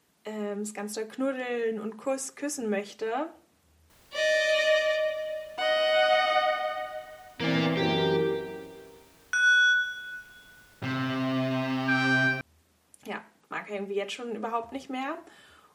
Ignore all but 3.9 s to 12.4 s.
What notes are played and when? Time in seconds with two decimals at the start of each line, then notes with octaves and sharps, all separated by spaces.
4.13 D5 D#5
5.58 D#5 F#5
7.40 E3 A#3 C4 D5
7.77 F#2 E3 G4 A#4
9.33 F#6
10.83 C3
11.88 G5